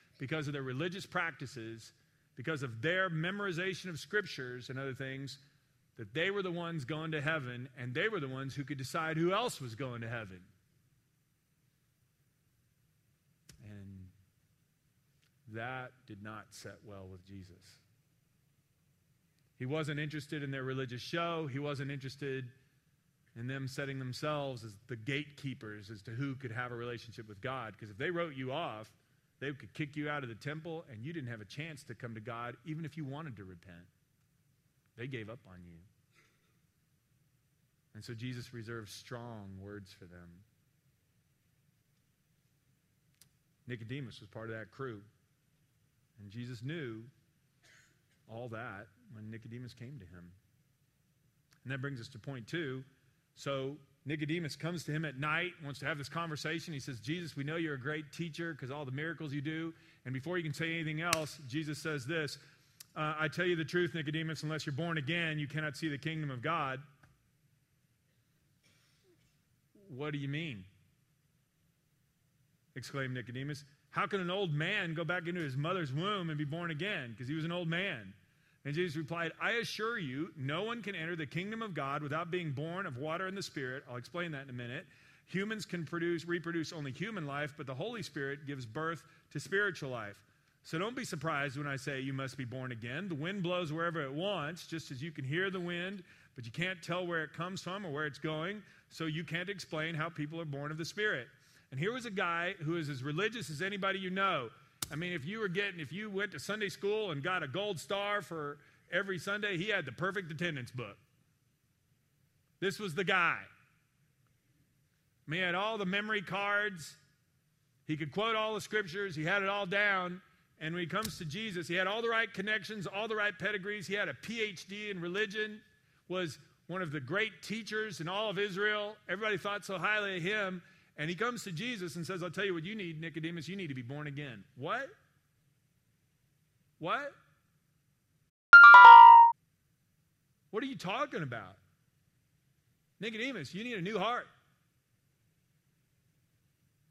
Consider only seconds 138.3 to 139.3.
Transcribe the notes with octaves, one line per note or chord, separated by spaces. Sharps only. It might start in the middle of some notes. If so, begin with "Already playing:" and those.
F6
D6
B5
A#5